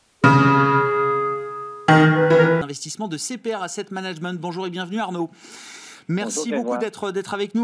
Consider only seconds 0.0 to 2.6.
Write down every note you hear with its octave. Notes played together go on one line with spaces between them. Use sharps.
C#3 G#4
D#3 A#4
B4
E3
A#4
B4